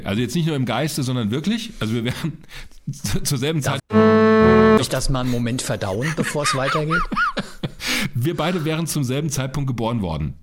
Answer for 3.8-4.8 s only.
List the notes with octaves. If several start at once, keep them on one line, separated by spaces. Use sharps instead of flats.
G#2 E3 A3
E2 B2 F#3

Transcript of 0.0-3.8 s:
Also jetzt nicht nur im Geiste, sondern wirklich. Also wir wären zur selben Darf Zeit.